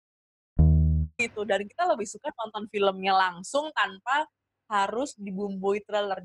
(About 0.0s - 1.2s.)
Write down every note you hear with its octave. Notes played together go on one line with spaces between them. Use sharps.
D#2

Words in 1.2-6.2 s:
gitu dan kita lebih suka nonton filmnya langsung tanpa harus dibumbui trailer.